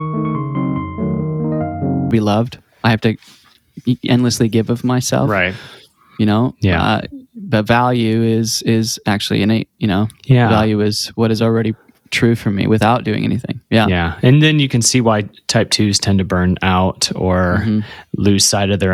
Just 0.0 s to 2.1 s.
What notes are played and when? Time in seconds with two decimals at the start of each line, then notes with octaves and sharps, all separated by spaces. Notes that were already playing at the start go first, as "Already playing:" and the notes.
Already playing: D#3 C#6
0.14 A3 D#4
0.25 C#6
0.35 C#3 C6
0.55 F#3 C4 D#4 C6
0.76 F2 C6
0.98 D#3 F#3 A3
1.19 D#3
1.40 A#3 D#4
1.52 D#5
1.61 F#2 F5
1.82 C#3 F#3 C4 D#4